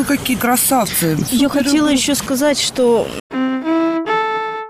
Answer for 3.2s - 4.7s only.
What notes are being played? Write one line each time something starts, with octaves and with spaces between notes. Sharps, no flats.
C4
E4
A4